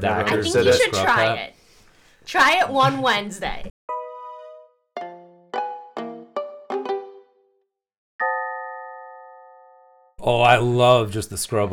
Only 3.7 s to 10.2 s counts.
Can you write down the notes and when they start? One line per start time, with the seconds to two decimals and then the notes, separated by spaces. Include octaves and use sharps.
3.89 B4 D#5 B5 D#6
4.97 F3 F5
5.54 B4 G5 G#5
5.97 E3 A#3
6.36 D5
6.70 C4 G4 G#4
6.85 G4 B4
8.20 C5 F#5 A5 D#6 A6 A#6